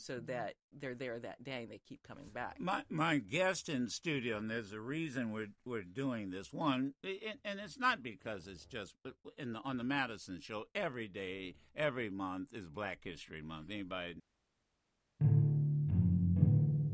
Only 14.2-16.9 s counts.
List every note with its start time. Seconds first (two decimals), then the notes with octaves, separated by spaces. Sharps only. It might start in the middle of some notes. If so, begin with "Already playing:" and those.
15.21 A2 D3
15.89 F#1 F2
16.36 A2 D3 E3